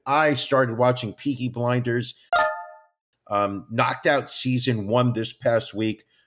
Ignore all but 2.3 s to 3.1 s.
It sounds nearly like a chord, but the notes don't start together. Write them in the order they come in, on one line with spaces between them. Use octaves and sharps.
F5 D#5 A5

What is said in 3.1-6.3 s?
um knocked out season 1 this past week.